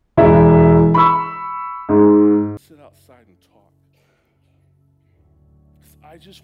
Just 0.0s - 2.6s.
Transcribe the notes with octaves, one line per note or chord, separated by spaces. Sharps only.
E1 E4 E5
B5 C#6 E6
G#2